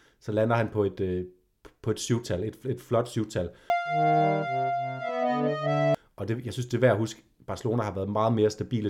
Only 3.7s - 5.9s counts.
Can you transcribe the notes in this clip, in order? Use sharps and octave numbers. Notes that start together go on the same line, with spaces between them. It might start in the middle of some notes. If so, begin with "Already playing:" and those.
Already playing: F5
D#3
G3
C3
C3
B3 E5
D#5
D3
D#5
D3
E5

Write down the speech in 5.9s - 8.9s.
Og det, jeg synes, det er værd at huske, Barcelona har været meget mere stabile